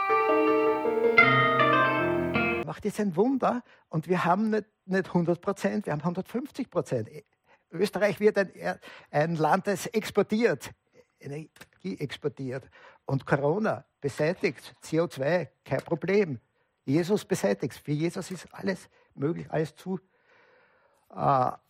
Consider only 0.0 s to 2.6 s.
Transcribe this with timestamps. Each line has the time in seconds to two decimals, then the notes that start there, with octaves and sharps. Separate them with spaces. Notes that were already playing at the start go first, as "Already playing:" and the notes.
Already playing: G4
0.09 A4
0.29 D#4
0.47 A4
0.66 A4
0.85 A#3
1.04 A#3
1.18 F5
1.22 C3 D#5
1.42 C3
1.60 D#4 D5
1.73 C5
1.79 D#4
1.85 A4
1.98 F2
2.17 F2
2.35 A#3 F4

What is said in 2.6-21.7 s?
macht jetzt ein Wunder. Und wir haben nicht, nicht 100% wir haben 150% Österreich wird ein, ein Land, das exportiert, Energie exportiert. Und Corona beseitigt, CO2, kein Problem. Jesus beseitigt. Für Jesus ist alles möglich, alles zu, äh,